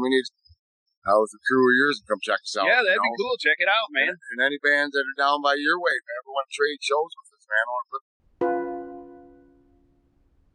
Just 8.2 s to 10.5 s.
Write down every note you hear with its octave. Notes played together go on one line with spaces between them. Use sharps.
C#4 F4 B4